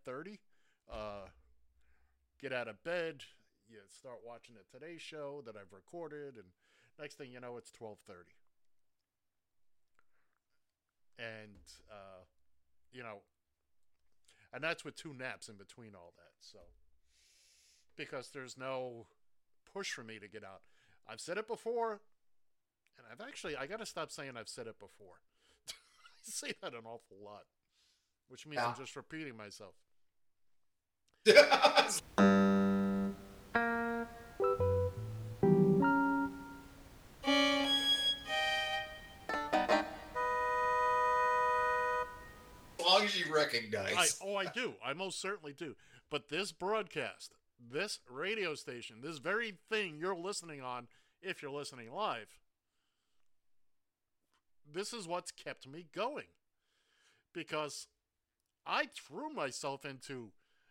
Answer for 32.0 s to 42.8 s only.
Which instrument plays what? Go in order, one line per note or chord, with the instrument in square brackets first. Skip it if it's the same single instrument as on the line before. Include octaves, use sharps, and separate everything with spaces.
[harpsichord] G2
[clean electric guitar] A#3
[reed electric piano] G4 B4 E6
F#2 B4
A2
D#3 E3 F#3 G3 B3 G4
C#4 A#5 F6
[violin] C#4 D5
G#6
D#5 G5
[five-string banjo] D4 A4
G3 B3 D#4
G#3 A3 D4 D#4 G4
[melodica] B4 D#5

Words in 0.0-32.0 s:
thirty. Uh, get out of bed. You start watching the Today Show that I've recorded, and next thing you know, it's twelve thirty. And uh, you know, and that's with two naps in between all that. So because there's no push for me to get out. I've said it before, and I've actually I got to stop saying I've said it before. I say that an awful lot, which means I'm just repeating myself. as